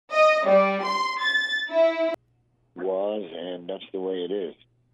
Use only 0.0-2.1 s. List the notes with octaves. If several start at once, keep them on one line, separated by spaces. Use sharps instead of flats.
D#5
G3
C6
A6
E4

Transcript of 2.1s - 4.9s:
was, and that's the way it is.